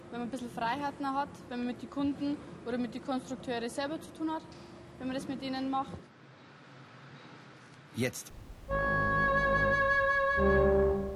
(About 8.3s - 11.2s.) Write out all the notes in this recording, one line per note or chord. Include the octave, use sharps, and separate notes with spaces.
G#1 C#5
C#2 G3